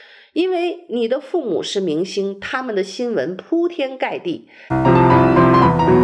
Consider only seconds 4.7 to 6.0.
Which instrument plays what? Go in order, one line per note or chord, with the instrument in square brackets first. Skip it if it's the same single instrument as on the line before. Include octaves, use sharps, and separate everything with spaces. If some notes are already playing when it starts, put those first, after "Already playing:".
Already playing: [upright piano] C2
C3 F3 A#5
A5
A#5
C2 B5
C3 F3 C6
C6
E2 B5
A#5
B2 F#3 B3